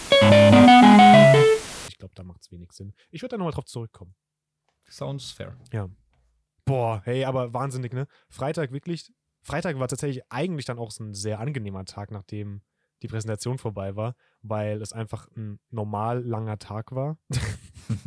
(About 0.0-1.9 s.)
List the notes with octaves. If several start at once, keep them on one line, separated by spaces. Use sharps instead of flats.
C#5
G#2
D5
B3 D5
F#5
G#3 G#5
F#5
C#3 E5
A4